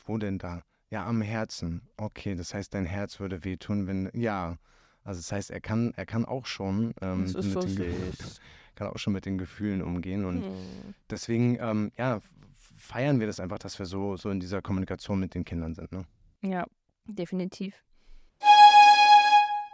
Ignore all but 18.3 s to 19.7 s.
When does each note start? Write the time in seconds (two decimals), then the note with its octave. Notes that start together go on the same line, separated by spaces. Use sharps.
18.45 G#5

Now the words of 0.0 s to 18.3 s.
Wo denn da? Ja, am Herzen. Okay, das heißt, dein Herz würde wehtun, wenn. Ja. Also das heißt, er kann, er kann auch schon ähm, Das ist so den Ge- süß. kann auch schon mit den Gefühlen umgehen. Und Hm. deswegen, ähm, ja, feiern wir das einfach, dass wir so, so in dieser Kommunikation mit den Kindern sind. Ne? Ja, definitiv.